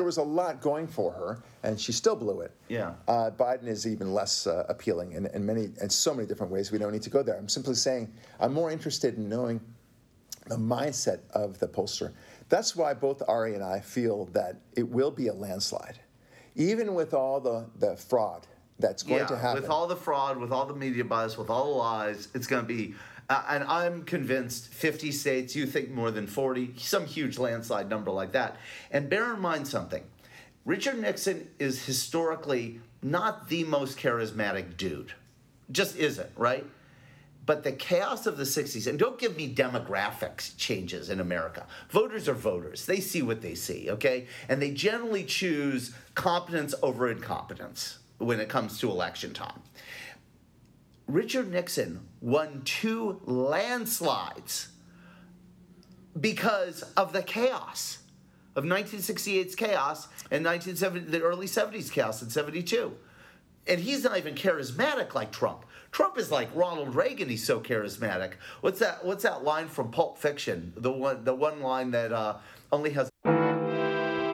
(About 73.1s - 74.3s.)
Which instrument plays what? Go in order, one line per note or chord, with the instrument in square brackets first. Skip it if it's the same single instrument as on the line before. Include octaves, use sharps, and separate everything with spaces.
[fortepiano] D#3 E3 [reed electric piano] A3 B4 F5 [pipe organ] D4 F#4
[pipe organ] E4 G4 C5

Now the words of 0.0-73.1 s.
was a lot going for her, and she still blew it. Yeah. Uh, Biden is even less uh, appealing in, in many in so many different ways. We don't need to go there. I'm simply saying I'm more interested in knowing the mindset of the pollster. That's why both Ari and I feel that it will be a landslide, even with all the the fraud that's going yeah, to happen. with all the fraud, with all the media buzz, with all the lies, it's going to be. Uh, and I'm convinced 50 states, you think more than 40, some huge landslide number like that. And bear in mind something Richard Nixon is historically not the most charismatic dude. Just isn't, right? But the chaos of the 60s, and don't give me demographics changes in America. Voters are voters. They see what they see, okay? And they generally choose competence over incompetence when it comes to election time. Richard Nixon won two landslides because of the chaos of 1968's chaos and 1970 the early 70s chaos in 72 and he's not even charismatic like Trump. Trump is like Ronald Reagan. He's so charismatic. What's that? What's that line from Pulp Fiction? The one, the one line that uh, only has